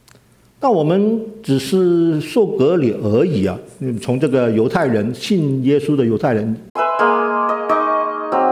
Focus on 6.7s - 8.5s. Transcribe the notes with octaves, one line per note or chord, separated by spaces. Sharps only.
B4 E5 G#5 C6
G#3 A#3 D#5
D#5
D#4 D#5 C#6 D6
F#3 C4